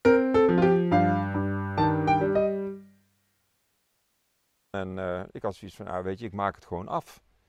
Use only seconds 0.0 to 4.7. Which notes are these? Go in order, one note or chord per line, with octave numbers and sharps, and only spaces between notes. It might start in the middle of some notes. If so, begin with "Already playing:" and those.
C4 A#4
A4
F3
F4
G4
G2 F5
G2
D#3 A5
G5
G3
D#5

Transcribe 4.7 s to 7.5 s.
En ik had zoiets van: ah, weet je, ik maak het gewoon af.